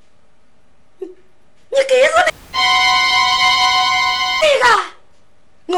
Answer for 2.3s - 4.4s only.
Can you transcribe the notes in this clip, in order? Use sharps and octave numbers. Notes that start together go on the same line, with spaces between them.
F#5 B5 C6